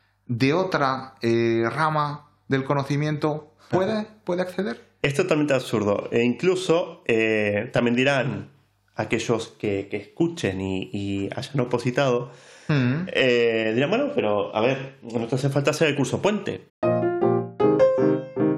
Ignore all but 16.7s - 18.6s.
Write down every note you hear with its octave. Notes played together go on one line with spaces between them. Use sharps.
A#2 F3 D#5
F4
A#2 F3 G4
C3 D#3 G#4
C5
C3 D#3
C3 D#3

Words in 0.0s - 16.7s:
de otra eh, rama del conocimiento, ¿puede, puede acceder? Es totalmente absurdo. E incluso eh, también dirán aquellos que, que escuchen y, y hayan opositado, Mm. eh, dirán, bueno, pero a ver, no te hace falta hacer el curso puente.